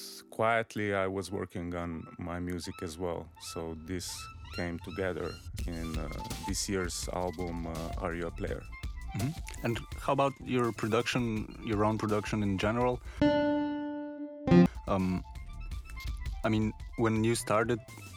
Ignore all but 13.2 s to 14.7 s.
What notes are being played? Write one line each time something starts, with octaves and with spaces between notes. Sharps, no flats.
D4
F3 C4